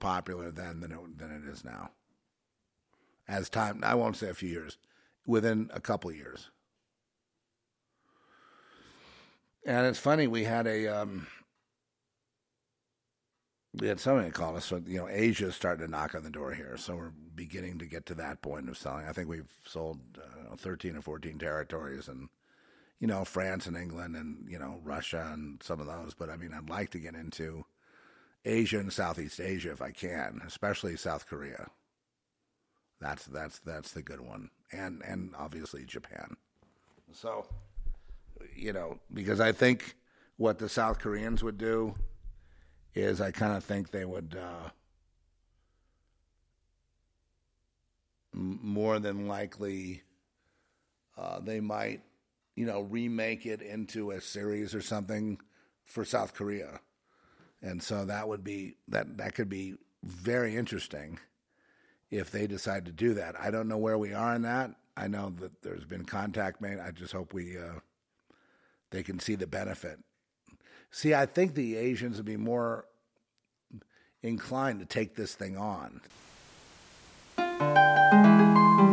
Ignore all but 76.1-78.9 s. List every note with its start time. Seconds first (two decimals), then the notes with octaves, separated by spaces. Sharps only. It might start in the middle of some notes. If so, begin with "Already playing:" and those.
77.38 F4
77.60 D3
77.76 G5
77.96 G5
78.11 G#3
78.24 E3
78.39 G#4
78.55 C6
78.78 G3